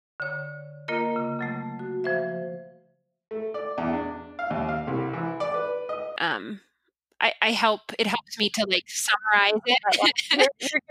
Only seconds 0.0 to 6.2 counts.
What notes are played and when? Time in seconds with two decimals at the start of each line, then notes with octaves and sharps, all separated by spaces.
0.20 D3 C#5
0.88 A#3 F4 A#4 D#5
1.16 C#3
1.39 C#3 F#3 A3
1.79 F#4
2.04 F3 C5 E5
3.31 A3
3.54 D5
3.78 E2
3.93 D4
4.39 F5
4.50 D#2
4.69 F5
4.87 C2
5.13 E3
5.40 D5
5.54 B4
5.89 D#5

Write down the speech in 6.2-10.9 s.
um I, I help it helps me to like summarize it. you're,